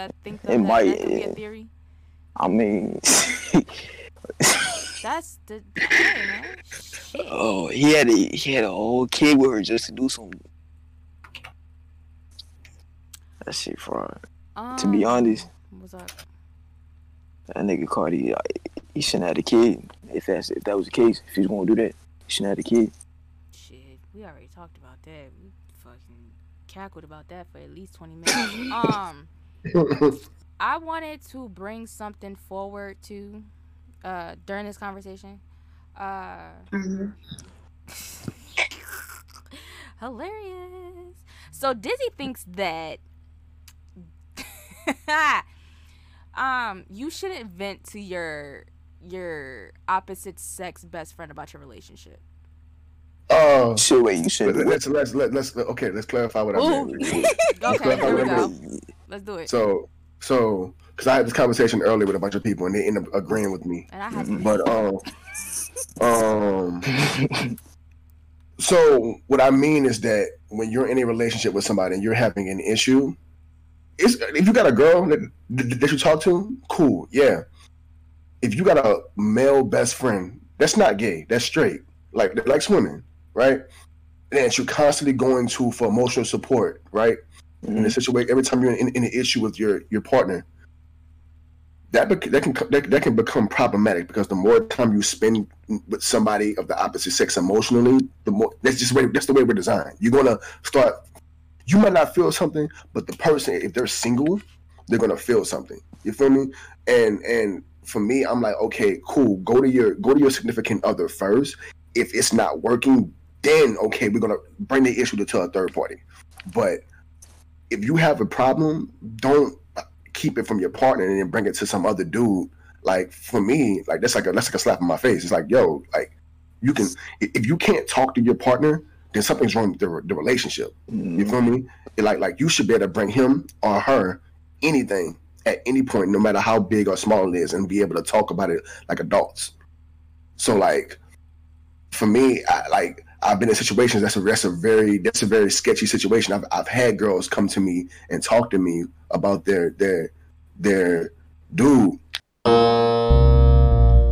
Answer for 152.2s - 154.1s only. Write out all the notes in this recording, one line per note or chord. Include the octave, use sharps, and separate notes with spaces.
A#2
C2
A#1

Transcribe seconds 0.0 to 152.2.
that think It that, that, might, that could be a theory. I mean, That's the hey, man. Shit. oh, he had a he had a whole kid with her just to do some. That shit fraud. to be Um, honest, what's up? that nigga Carti, uh, he shouldn't have a kid. If that's if that was the case, if he's gonna do that, he shouldn't have a kid. Shit, we already talked about that. We fucking cackled about that for at least twenty minutes. um. I wanted to bring something forward to uh during this conversation. Uh hilarious. So Dizzy thinks that um you shouldn't vent to your your opposite sex best friend about your relationship. Uh, Shit, wait, you should. let's let's let's let's okay. Let's clarify what I Ooh. meant. Okay, here we go. Wait, Let's do it. So so because I had this conversation earlier with a bunch of people and they ended up agreeing with me. And I had to But um um so what I mean is that when you're in a relationship with somebody and you're having an issue, it's if you got a girl that, that you talk to, cool, yeah. If you got a male best friend, that's not gay, that's straight. Like like swimming, right? And you're constantly going to for emotional support, right? In a situation every time you're in, in an issue with your your partner that bec- that can that, that can become problematic because the more time you spend with somebody of the opposite sex emotionally the more that's just the way that's the way we're designed. You're gonna start you might not feel something but the person if they're single they're gonna feel something. You feel me? And and for me i'm like okay cool go to your go to your significant other first. If it's not working then okay we're gonna bring the issue to a third party. But if you have a problem, don't keep it from your partner and then bring it to some other dude. Like for me, like that's like a that's like a slap in my face. It's like, yo, like you can if you can't talk to your partner, then something's wrong with the, the relationship. You mm-hmm. feel me? It like like you should be able to bring him or her anything at any point, no matter how big or small it is, and be able to talk about it like adults. So like for me, I like I've been in situations that's a that's a very that's a very sketchy situation. I've I've had girls come to me and talk to me about their their their dude,